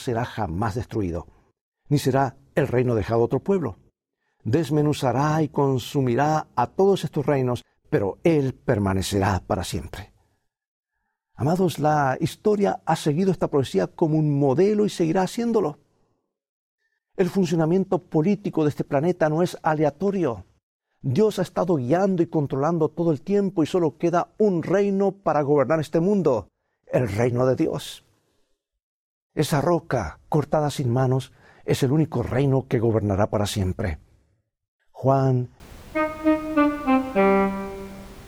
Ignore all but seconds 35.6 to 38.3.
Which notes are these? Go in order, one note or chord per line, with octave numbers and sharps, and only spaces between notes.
D#4
D#4
D4
C4
G3